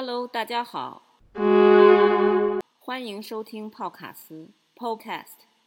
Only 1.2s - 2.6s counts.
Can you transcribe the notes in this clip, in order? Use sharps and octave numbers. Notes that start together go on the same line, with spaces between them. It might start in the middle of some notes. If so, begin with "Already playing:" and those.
G#3 F#4